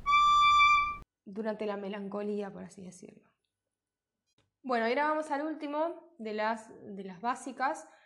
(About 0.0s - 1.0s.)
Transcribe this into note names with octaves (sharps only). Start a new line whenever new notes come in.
D6